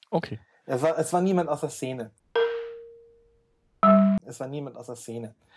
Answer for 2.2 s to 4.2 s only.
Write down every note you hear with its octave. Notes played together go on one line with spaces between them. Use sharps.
A#4
G3